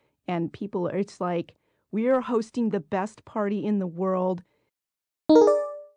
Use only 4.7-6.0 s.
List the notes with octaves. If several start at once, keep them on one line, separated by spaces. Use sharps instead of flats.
D#4
A#4
G#4
D5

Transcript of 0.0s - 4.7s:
And people, it's like, we're hosting the best party in the world.